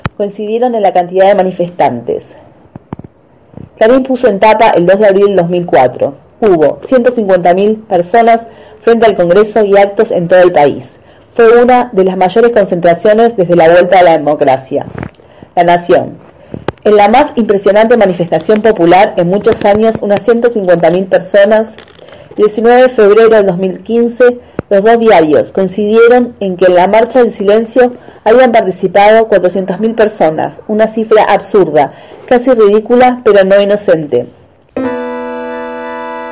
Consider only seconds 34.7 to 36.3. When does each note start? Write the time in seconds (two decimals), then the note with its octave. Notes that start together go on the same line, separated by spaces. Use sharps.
34.77 C4
34.83 B3 E4 B4 D5 A5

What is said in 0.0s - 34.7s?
coincidieron en la cantidad de manifestantes. Clarín puso en tapa el 2 de abril del 2004. Hubo 150.000 personas frente al Congreso y actos en todo el país fue una de las mayores concentraciones desde la vuelta a la democracia. La Nación. En la más impresionante manifestación popular en muchos años, unas 150.000 personas, 19 de febrero del 2015, los dos diarios coincidieron en que en la marcha del silencio habían participado 400.000 personas, una cifra absurda, casi ridícula, pero no inocente.